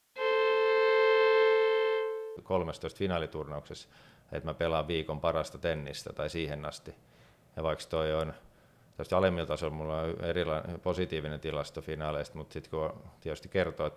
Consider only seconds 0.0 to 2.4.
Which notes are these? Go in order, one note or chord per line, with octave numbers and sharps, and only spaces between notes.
A4 C5